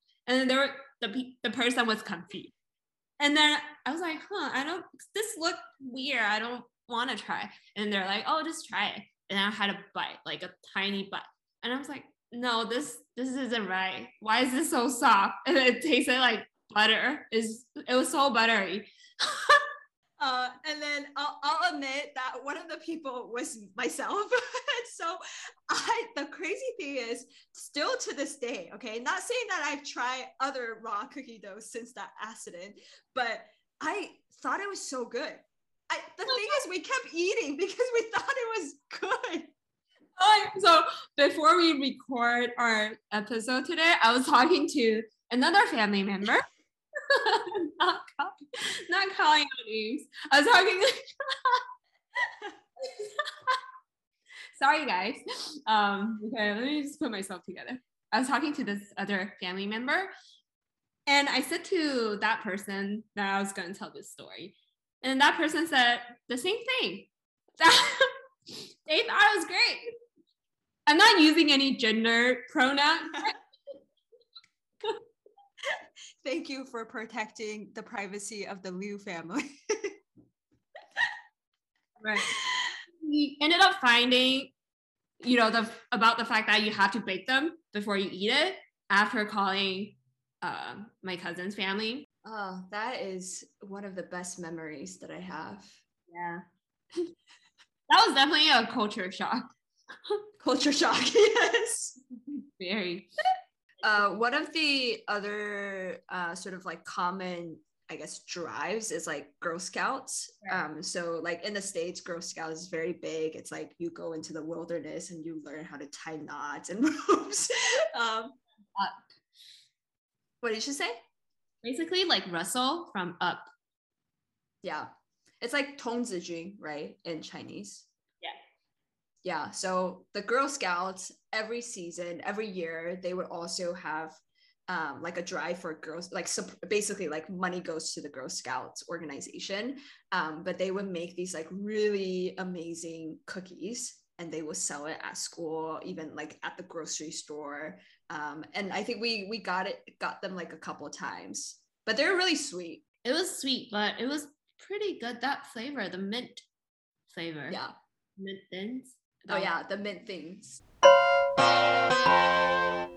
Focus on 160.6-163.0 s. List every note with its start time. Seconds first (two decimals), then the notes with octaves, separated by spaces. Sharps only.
160.83 C#5 F5 B5 C6
161.38 A#2 C4 F5
161.90 B3 C5
162.06 F2 B5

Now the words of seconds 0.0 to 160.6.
And then there were the the person was confused. And then I was like, huh, I don't, this looked weird. I don't want to try. And they're like, oh, just try it. And I had a bite, like a tiny bite. And I was like, no, this this isn't right. Why is this so soft? And it tasted like butter. Is it was so buttery. uh, and then I'll, I'll admit that one of the people was myself. so I the crazy thing is still to this day, okay, not saying that I've tried other raw cookie dough since that accident, but I thought it was so good. I, the thing is, we kept eating because we thought it was good. so before we record our episode today, I was talking to another family member. not, call, not calling out names. I was talking. Sorry, guys. Um, okay, let me just put myself together. I was talking to this other family member, and I said to that person that I was going to tell this story, and that person said the same thing. they thought it was great. I'm not using any gender pronouns. Thank you for protecting the privacy of the Liu family. right. We ended up finding, you know, the about the fact that you have to bake them before you eat it after calling uh, my cousin's family. Oh, that is one of the best memories that I have. Yeah. that was definitely a culture shock. culture shock, yes. Very. Uh, one of the other uh, sort of like common, I guess, drives is like Girl Scouts. Right. Um, so like in the States, Girl Scouts is very big. It's like you go into the wilderness and you learn how to tie knots and ropes. um, Up. What did you say? Basically like Russell from Up. Yeah. It's like Tongzijun, right? In Chinese yeah Yeah. so the girl scouts every season every year they would also have um, like a drive for girls like so basically like money goes to the girl scouts organization. Um, but they would make these like really amazing cookies and they would sell it at school even like at the grocery store. Um, and i think we we got it got them like a couple times but they're really sweet. It was sweet but it was pretty good. That flavor the mint flavor. Yeah. Mint thins. Oh yeah, the mint things.